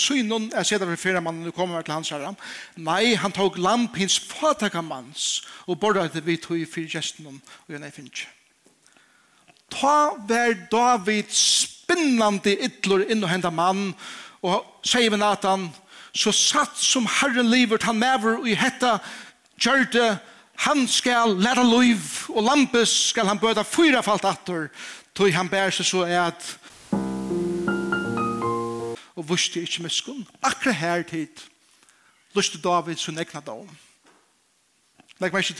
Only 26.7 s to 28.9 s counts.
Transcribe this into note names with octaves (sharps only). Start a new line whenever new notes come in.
C2
F3
C2 F6
F6
A#2
D#6
A#2 C6
A#3